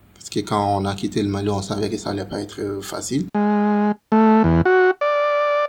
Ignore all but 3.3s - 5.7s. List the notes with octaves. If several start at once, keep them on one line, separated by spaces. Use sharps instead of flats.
G#3
A3
E2
F#4
D5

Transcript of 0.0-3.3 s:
Parce que quand on a quitté le Mali, on savait que ça allait pas être euh, facile.